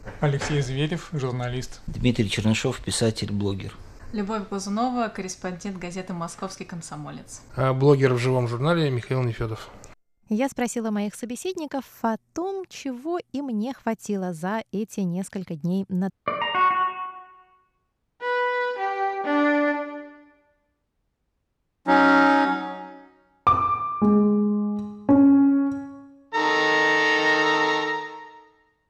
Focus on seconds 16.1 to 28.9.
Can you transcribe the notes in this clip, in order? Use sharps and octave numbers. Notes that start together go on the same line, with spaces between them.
D5
A#5
F#4
F#4
B4
G4
D4
F#3 C#4 D#4
D6
G#3
C#4
D#3 A4 A#5